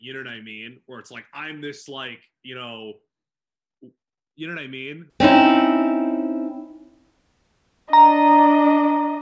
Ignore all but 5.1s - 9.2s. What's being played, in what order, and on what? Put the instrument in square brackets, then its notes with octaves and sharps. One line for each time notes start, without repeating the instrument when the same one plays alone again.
[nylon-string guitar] C4 C#4 D#4 E4
[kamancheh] D4 D#5 [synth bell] A#5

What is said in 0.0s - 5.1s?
You know what I mean? Where it's like I'm this like you know, you know what I mean?